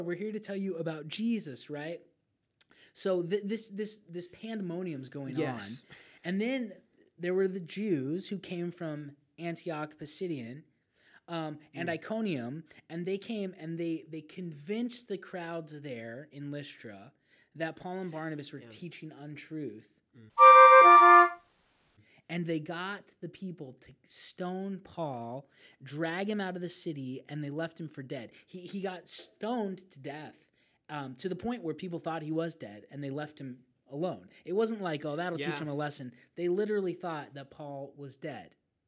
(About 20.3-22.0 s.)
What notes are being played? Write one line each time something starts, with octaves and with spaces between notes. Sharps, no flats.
C5 A#5 D6
C5
C5
F4
F4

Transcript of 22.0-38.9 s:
And they got the people to stone Paul, drag him out of the city, and they left him for dead. He, he got stoned to death um, to the point where people thought he was dead, and they left him alone. It wasn't like, oh, that'll Yeah. teach him a lesson. They literally thought that Paul was dead.